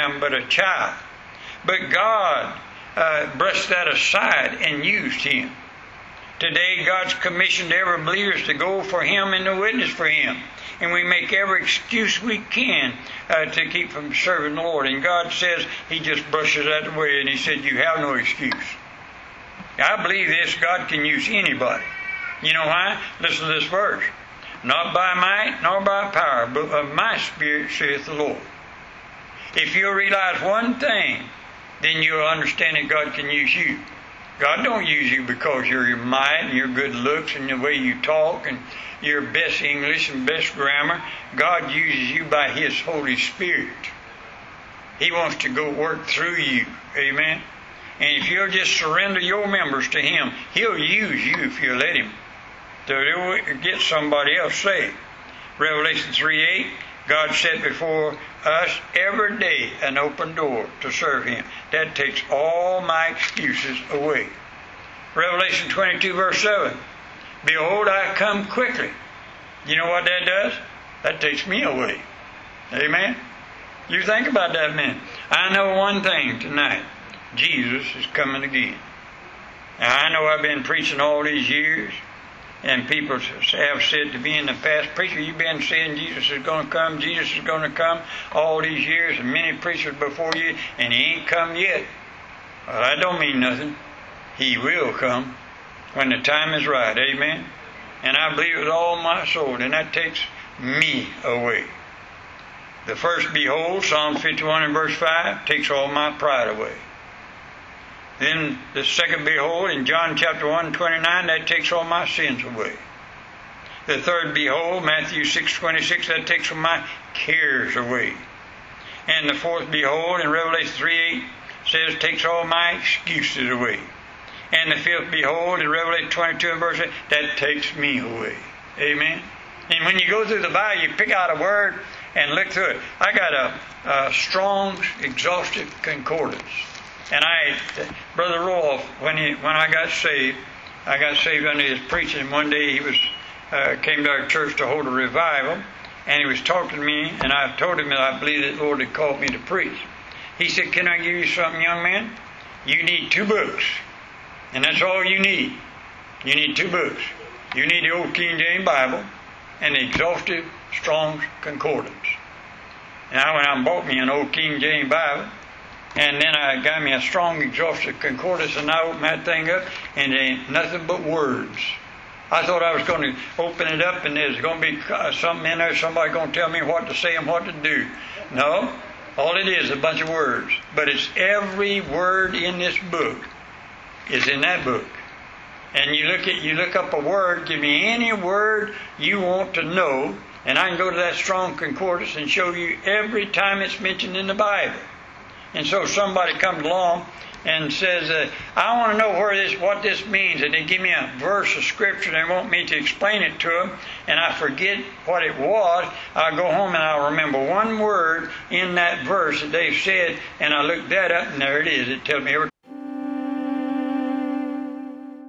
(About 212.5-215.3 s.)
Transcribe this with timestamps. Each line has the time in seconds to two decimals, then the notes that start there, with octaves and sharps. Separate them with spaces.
212.68 C4 D4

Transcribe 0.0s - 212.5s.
am but a child. But God uh, brushed that aside and used him. Today, God's commissioned every believer to go for Him and to witness for Him. And we make every excuse we can uh, to keep from serving the Lord. And God says He just brushes that away and He said, You have no excuse. I believe this God can use anybody. You know why? Listen to this verse. Not by might nor by power, but of my spirit, saith the Lord. If you'll realize one thing, then you'll understand that God can use you. God don't use you because you're your might and your good looks and the way you talk and your best English and best grammar. God uses you by His Holy Spirit. He wants to go work through you. Amen. And if you'll just surrender your members to Him, He'll use you if you let Him to get somebody else saved. Revelation 3 8, God set before us every day an open door to serve Him. That takes all my excuses away. Revelation 22, verse 7. Behold, I come quickly. You know what that does? That takes me away. Amen? You think about that, man. I know one thing tonight Jesus is coming again. Now, I know I've been preaching all these years, and people have said to me in the past, Preacher, you've been saying Jesus is going to come, Jesus is going to come all these years, and many preachers before you, and he ain't come yet. Well, that don't mean nothing. He will come when the time is right. Amen? And I believe with all my soul, and that takes me away. The first, behold, Psalm 51 and verse 5, takes all my pride away. Then the second, behold, in John chapter 1, 29, that takes all my sins away. The third, behold, Matthew 6, 26, that takes all my cares away. And the fourth, behold, in Revelation 3, 8, says, takes all my excuses away. And the fifth, behold, in Revelation 22 and verse 8, that takes me away. Amen. And when you go through the Bible, you pick out a word and look through it. I got a, a strong, exhaustive concordance. And I, Brother Rolf, when he when I got saved, I got saved under his preaching. One day he was uh, came to our church to hold a revival, and he was talking to me, and I told him that I believe that the Lord had called me to preach. He said, "Can I give you something, young man? You need two books, and that's all you need. You need two books. You need the Old King James Bible and the exhaustive Strong's Concordance." And I went out and bought me an Old King James Bible and then I got me a strong exhaustive concordance, and I opened that thing up, and it ain't nothing but words. I thought I was going to open it up, and there's going to be uh, something in there, somebody going to tell me what to say and what to do. No, all it is is a bunch of words. But it's every word in this book is in that book. And you look at you look up a word, give me any word you want to know, and I can go to that strong concordance and show you every time it's mentioned in the Bible. And so somebody comes along and says, uh, "I want to know where this, what this means," and they give me a verse of scripture. and They want me to explain it to them, and I forget what it was. I go home and I remember one word in that verse that they said, and I look that up, and there it is. It tells me every